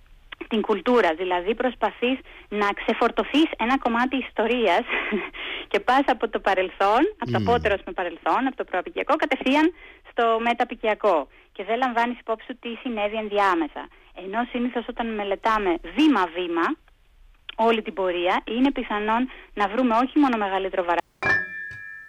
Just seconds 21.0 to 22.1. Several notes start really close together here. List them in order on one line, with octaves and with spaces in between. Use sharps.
D7 G#6 A6